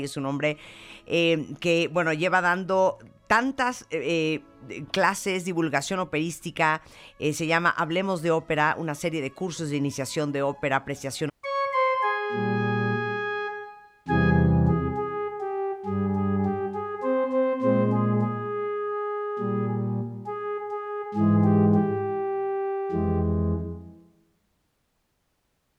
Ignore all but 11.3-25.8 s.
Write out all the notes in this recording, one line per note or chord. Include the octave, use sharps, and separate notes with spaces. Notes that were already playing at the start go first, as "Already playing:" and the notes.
C#5 C#6
C5 C6
G#4 G#5
A#2 G3
E2 C3 E3 G3 G#4 G#5
G#4
G#4
G4
G2 G3 G#4
G#4
G4
G#4
C4 C5
C4 C5
A#2 G#3 C4 C5
G#4
G#4
A#2 G3
G#4
G#4
G#2 E3 G#3 G#4
G4
G4
F2 E3 G#3